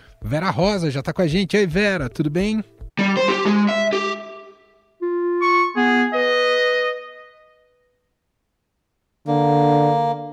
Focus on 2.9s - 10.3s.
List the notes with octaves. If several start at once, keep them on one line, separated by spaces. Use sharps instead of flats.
G3
C5
G4
G#3
E5
G4
F4
C#6
B3 G#4
B4 D#5
D3 A#3